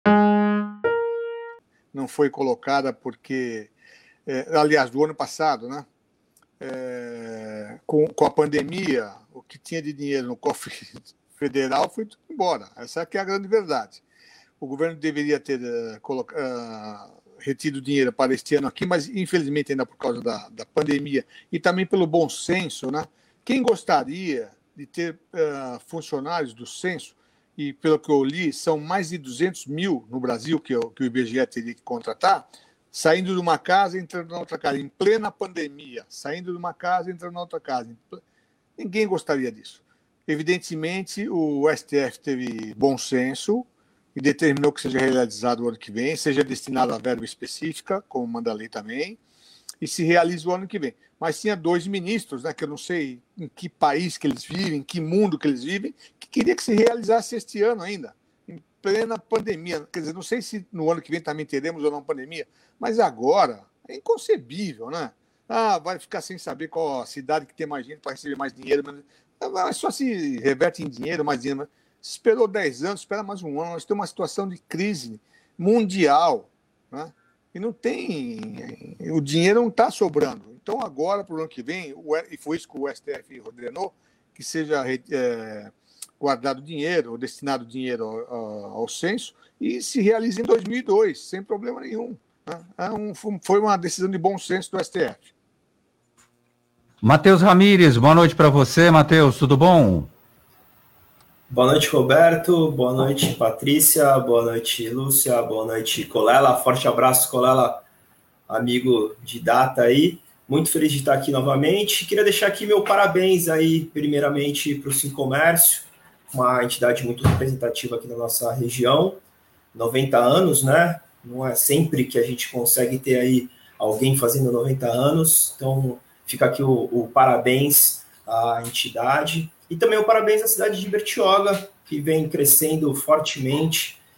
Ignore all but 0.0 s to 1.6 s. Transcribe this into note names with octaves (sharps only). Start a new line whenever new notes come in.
G#3
A#4